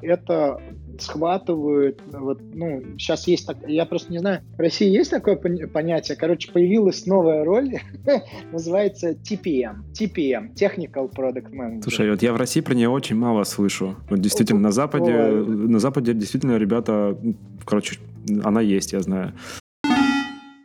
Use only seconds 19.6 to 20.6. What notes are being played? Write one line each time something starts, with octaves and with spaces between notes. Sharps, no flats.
D4
B3
C#4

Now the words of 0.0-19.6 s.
это схватывают. Вот, ну, сейчас есть так, я просто не знаю, в России есть такое понятие, короче, появилась новая роль, называется TPM. TPM, Technical Product Manager. Слушай, вот я в России про нее очень мало слышу. Вот действительно, на Западе, на Западе действительно ребята, короче, она есть, я знаю.